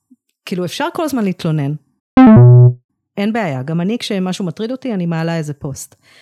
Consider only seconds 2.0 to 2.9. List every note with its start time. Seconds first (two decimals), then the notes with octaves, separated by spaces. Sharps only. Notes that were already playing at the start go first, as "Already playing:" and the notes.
2.17 C4
2.27 A3
2.36 B2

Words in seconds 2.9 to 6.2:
אין בעיה. גם אני, כשמשהו מטריד אותי, אני מעלה איזה פוסט.